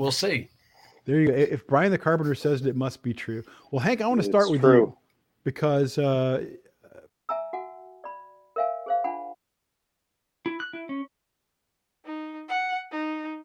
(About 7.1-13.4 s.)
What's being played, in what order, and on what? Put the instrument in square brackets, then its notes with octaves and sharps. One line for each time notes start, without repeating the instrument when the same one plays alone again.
[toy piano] E5 G#5 A#5 E6
F#4 F#5 G#5
D5 B5
A#4 C#5 E5 F5 G#5
G#4 C5 F5
D4 F4 F#5 G#5 B5
[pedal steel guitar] E4
F#6
E4
C#4
[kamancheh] D#4
F#5
D#4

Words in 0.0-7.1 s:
We'll see. There you go. If Brian the Carpenter says it, it must be true. Well, Hank, I want to start It's with true. you because uh,